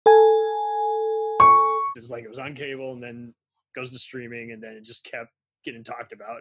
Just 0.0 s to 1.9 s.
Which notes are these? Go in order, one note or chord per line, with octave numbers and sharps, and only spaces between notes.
A4 G#5
C#6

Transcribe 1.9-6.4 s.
It's like it was on cable, and then goes to streaming, and then it just kept getting talked about.